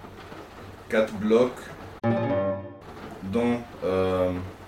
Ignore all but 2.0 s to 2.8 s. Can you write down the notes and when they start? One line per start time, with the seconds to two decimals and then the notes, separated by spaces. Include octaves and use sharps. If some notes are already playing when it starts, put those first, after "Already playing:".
2.03 A#2
2.10 G3
2.17 F3
2.23 C#3
2.30 G2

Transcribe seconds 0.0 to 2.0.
4 blocs,